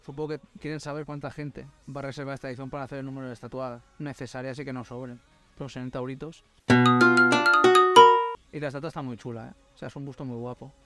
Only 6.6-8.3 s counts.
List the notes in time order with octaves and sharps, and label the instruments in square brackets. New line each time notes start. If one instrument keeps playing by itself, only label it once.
[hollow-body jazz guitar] B2
[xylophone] D#6
[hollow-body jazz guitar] F4 [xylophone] F6
[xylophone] F6
[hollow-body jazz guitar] D4
[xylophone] F6
D#6
[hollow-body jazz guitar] F#4
[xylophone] D#6
[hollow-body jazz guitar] A#4 [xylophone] B5